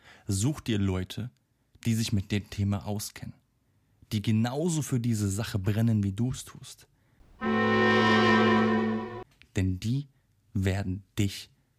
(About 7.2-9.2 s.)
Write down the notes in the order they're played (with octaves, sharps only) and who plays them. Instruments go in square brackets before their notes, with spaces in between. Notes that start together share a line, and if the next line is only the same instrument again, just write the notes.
[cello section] A2 F#4 B4 [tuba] A3 [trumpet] C4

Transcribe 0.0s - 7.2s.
Such dir Leute, die sich mit dem Thema auskennen, die genauso für diese Sache brennen, wie du es tust.